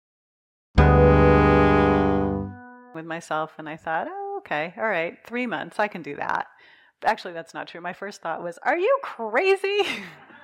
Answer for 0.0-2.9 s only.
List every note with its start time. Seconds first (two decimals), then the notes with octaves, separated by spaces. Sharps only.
0.78 D2 G2 G#3 B3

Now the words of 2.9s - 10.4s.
with myself. And I thought, Oh, okay. All right. Three months. I can do that. Actually, that's not true. My first thought was, Are you crazy?